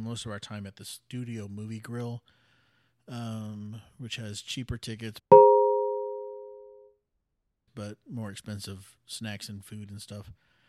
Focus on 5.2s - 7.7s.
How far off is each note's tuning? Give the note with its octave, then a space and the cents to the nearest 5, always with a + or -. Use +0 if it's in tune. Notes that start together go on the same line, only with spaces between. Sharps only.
G#4 -10 C5 -10 A#5 +20